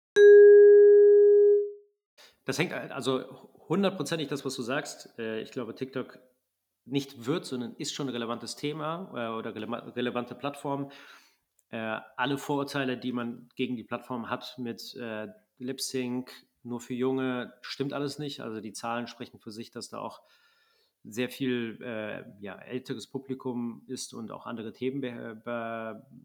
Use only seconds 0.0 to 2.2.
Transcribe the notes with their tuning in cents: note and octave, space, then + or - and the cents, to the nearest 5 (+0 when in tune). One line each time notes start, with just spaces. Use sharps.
G#4 -20